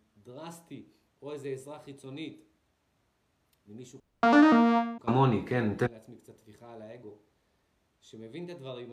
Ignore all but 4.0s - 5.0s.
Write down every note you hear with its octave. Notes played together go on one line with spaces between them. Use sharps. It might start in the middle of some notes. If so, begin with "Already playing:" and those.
A#3
D4
D#4
A#3